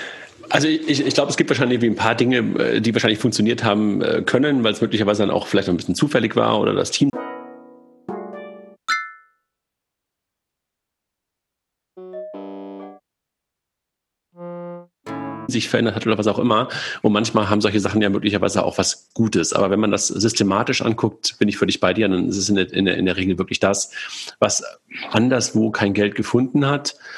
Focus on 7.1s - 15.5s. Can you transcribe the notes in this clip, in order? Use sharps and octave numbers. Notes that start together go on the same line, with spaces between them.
B3 C#4 E4 A#4 D#5 F#5
G3 A3 F4 F#4 G#4
D5
E6 F#6 A6 C7
F#3
D#5
G2 F#4 A#4
G#4 D5 F#5
F3
D#2 A2 C#4